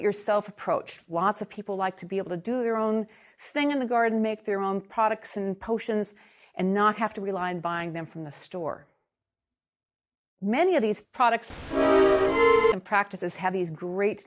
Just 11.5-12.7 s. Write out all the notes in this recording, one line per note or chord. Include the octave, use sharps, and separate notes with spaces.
C#4 E4 G4 A#4 D#5
A4 A#4 C6